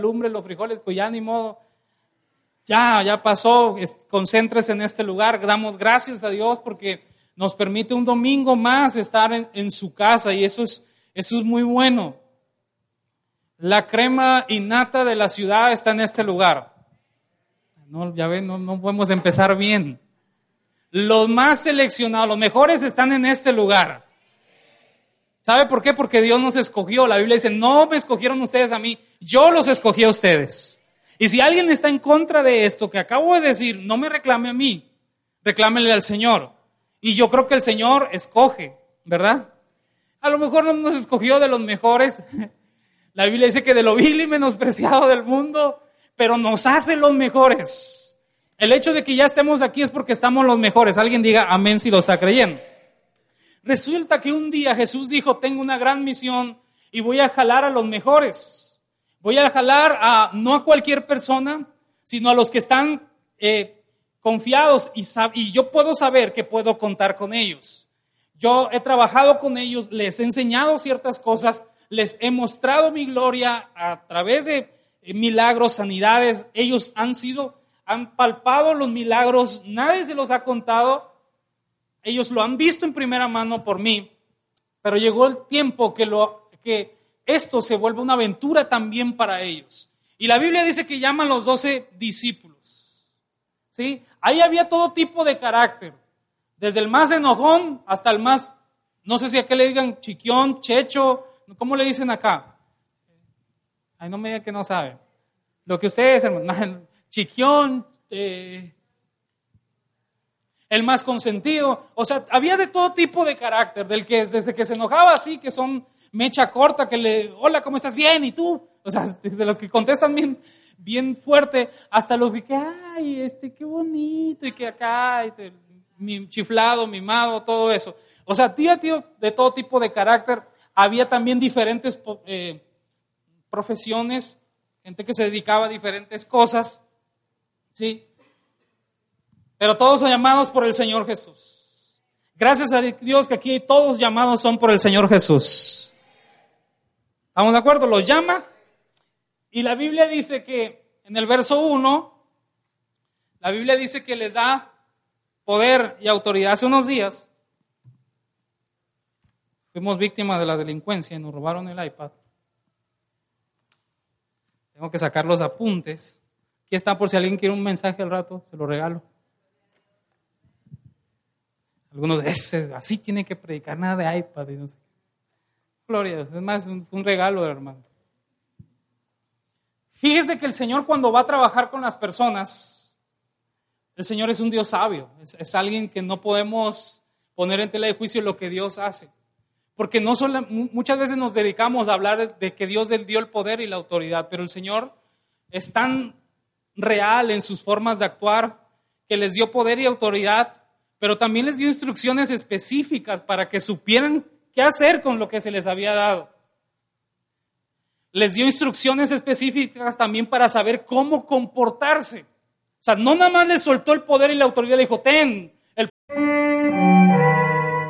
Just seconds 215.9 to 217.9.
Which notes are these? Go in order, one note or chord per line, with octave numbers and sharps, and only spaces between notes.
D4
F#3 G5
D#3 B4